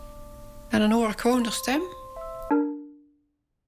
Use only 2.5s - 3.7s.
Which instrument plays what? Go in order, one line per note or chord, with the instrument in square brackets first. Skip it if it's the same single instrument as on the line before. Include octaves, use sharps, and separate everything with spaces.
[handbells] D4 A#4